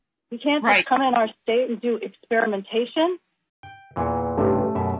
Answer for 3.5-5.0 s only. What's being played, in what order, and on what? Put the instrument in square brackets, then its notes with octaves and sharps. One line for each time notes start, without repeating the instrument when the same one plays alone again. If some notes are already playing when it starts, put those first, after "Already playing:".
[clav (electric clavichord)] G5
E2 A#2 E3
[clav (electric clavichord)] A1 G2 C3 [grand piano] A3 C#4 G4
[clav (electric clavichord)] F#2 B2 E5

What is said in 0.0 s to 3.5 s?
You can't just come in our state and do experimentation